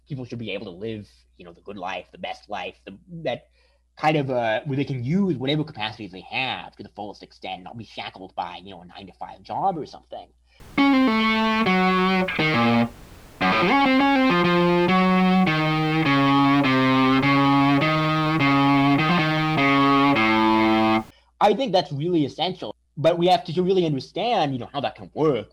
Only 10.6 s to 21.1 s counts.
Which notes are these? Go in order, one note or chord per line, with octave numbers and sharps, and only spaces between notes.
C#4
C4
A3
F#3
D#3
A#2
F#2
A2
F3
C#4
C4
C#4
C4
F3
F3
F#3
D#3
C#3
C3
C#3
D#3
C#3
D#3
F3
D#3
C#3
A2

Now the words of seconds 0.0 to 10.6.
People should be able to live, you know, the good life, the best life, the, that kind of uh, where they can use whatever capacities they have to the fullest extent, not be shackled by, you know, a nine to five job or something.